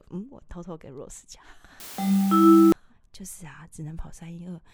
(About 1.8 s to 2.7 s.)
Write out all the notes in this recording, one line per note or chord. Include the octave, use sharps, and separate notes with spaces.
G3
E4